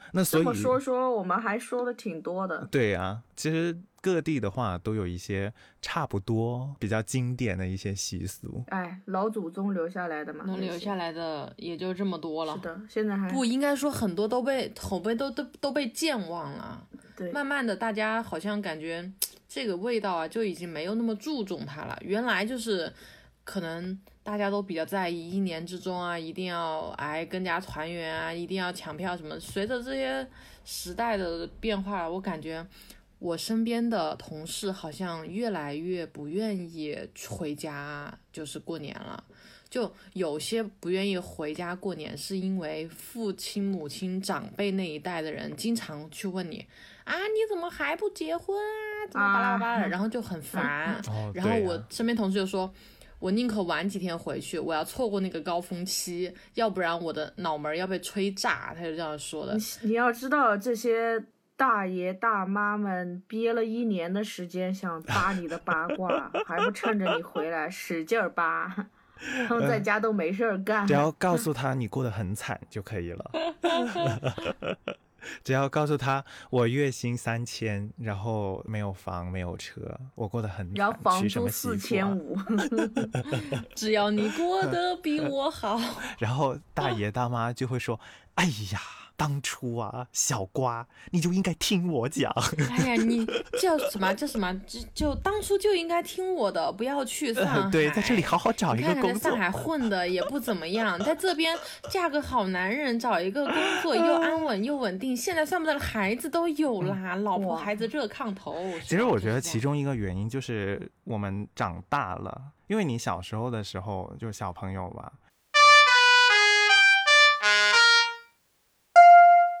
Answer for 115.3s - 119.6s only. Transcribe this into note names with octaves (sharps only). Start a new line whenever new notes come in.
D5
B4
G#4
G5
D5
G#3
A#4
F5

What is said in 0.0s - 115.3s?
那所以说说，我们还说的挺多的。对啊，其实各地的话都有一些差不多比较经典的一些习俗。哎，老祖宗留下来的嘛，能留下来的也就这么多了是。的，现在还不应该说很多都被口碑都都都被健忘了，对，慢慢的大家好像感觉这个味道啊就已经没有那么注重它了。原来就是可能大家都比较在意一年之中啊，一定要哎更加团圆啊，一定要抢票什么。随着这些时代的变化，我感觉我身边的同事好像越来越不愿意回家，就是过年了。就有些不愿意回家过年，是因为父亲、母亲、长辈那一代的人经常去问你啊，你怎么还不结婚啊？怎么巴拉巴拉的，然后就很烦。哦，然后我身边同事就说，我宁可晚几天回去，我要错过那个高峰期，要不然我的脑门儿要被吹炸。他就这样说的。你你要知道，这些大爷大妈们憋了一年的时间想扒你的八卦，还不趁着你回来使劲儿扒，他们在家都没事儿干只。要告诉他你过得很惨就可以了。只要告诉他我月薪三千，然后没有房没有车，我过得很惨，然后房娶什么租四千五，只要你过得比我好，然后大爷大妈就会说：“哎呀，当初啊，小瓜，你就应该听我讲。哎呀，你叫什么叫什么？就就当初就应该听我的，不要去上海。对，在这里好好找一个工作看看在上。海混的也不怎么样，在这边嫁个好男人，找一个工作又安稳又稳定，现在算不得了，孩子都有啦，老婆孩子热炕头。其实我觉得其中中一个原因就是我们长大了，因为你小时候的时候就是小朋友吧，